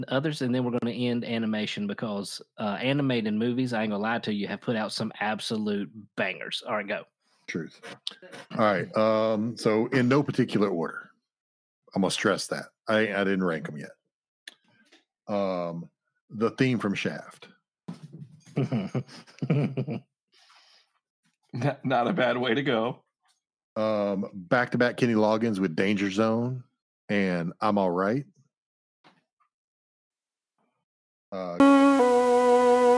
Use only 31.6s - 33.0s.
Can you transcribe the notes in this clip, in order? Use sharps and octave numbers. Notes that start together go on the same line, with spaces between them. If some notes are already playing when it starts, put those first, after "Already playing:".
Already playing: C#4
B3